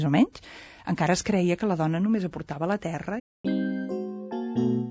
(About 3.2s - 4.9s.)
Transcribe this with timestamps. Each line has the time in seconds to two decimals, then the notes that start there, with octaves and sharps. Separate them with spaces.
3.44 G3 C4 D#4 G6 C7
3.89 G#3 F#4 C5
4.31 A#3 F#4 F5 G#5 A5
4.55 B2 A3 B3 F#4 A4